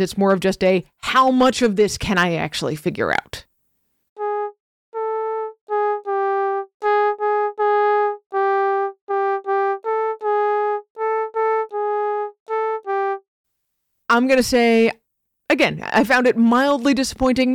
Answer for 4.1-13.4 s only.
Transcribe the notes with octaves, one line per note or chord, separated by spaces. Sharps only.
G#4
A4
G#4
G4
G#4
G#4
G#4
G4
G4
G4
A4
G#4
A4
A4
G#4
A4
G4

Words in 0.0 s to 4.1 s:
It's more of just a how much of this can I actually figure out?